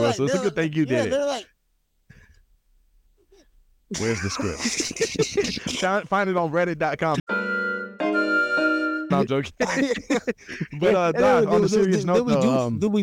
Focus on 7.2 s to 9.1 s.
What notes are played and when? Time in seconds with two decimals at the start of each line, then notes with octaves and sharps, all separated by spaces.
7.29 F#2 G3 A3 B4 F6
8.00 G#3 D#4 F5 C6
8.14 B2 D5 F6
8.57 D#4